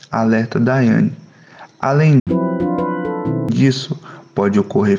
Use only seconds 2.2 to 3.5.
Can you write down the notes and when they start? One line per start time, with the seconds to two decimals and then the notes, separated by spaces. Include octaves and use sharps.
2.27 F3 F#3 C4 E4 B4
2.60 D4 F4
2.78 B4
3.05 A4
3.25 B2 D#3 C4 E4